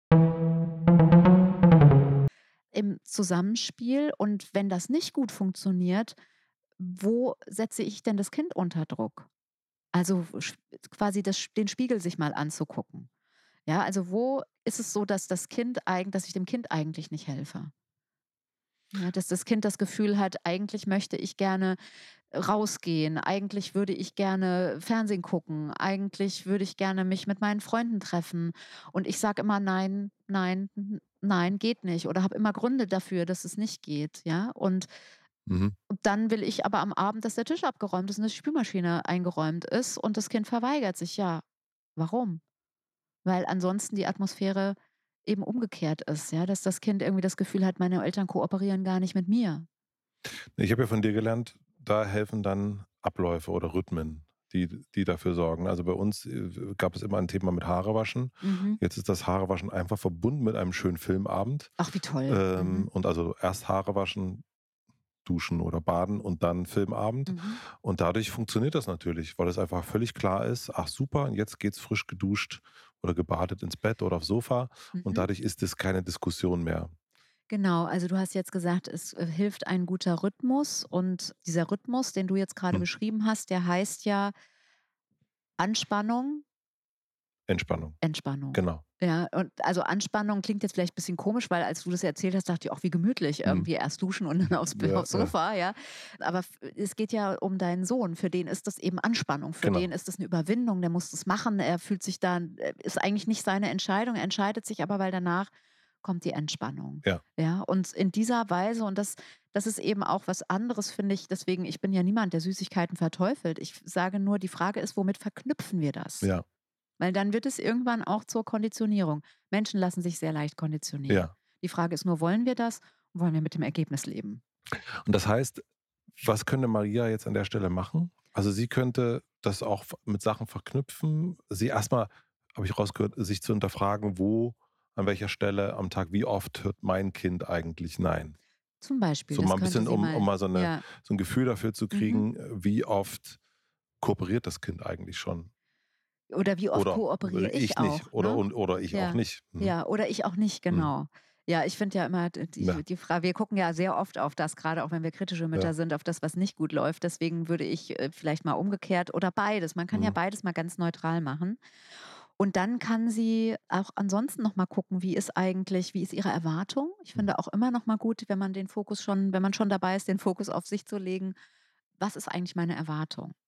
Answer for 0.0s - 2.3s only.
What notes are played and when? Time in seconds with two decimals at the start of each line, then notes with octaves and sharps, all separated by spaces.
0.12 E3
0.88 F3
0.99 E3
1.12 F3
1.25 F#3
1.63 F3
1.72 E3
1.81 D3
1.91 C#3